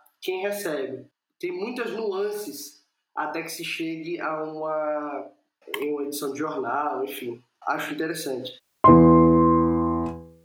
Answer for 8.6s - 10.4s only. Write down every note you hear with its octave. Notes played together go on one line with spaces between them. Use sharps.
E2 C6